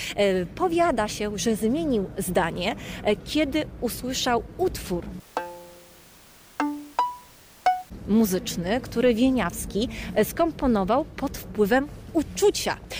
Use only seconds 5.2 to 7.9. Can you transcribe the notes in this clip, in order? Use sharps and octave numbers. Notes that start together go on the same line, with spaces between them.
F3
D4
B5
F#5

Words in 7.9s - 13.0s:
muzyczny, który Wieniawski e, skomponował pod wpływem uczucia